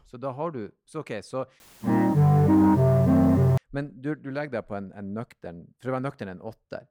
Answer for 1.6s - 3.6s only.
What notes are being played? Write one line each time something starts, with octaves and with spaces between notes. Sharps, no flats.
A#2 G3 C4 D#4
G2 D3
G3 C4 D#4
F#2 C3
D#3 A3 C4
C3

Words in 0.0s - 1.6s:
Så da har du så ok, så,